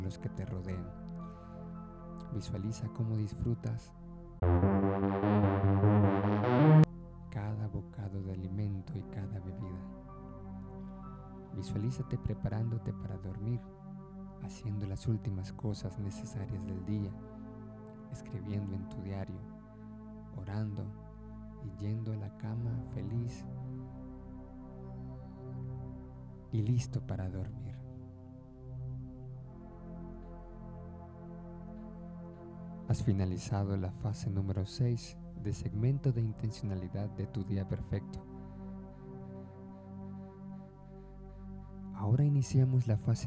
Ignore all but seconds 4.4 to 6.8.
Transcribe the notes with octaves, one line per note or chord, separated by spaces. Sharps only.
F2
G2
G2
G2
G#2
G2
G2
G#2
G2
G#2
B2
D3
D#3